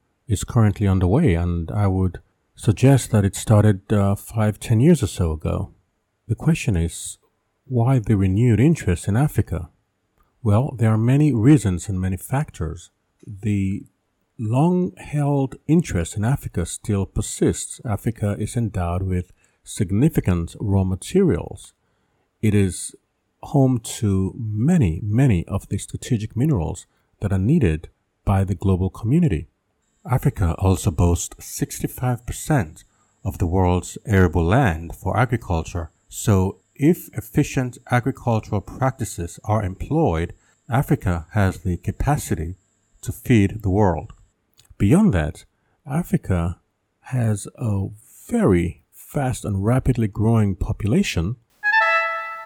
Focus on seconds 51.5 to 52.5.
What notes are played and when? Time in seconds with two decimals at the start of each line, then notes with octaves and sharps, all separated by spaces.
51.64 G#5
51.72 A5
51.81 E5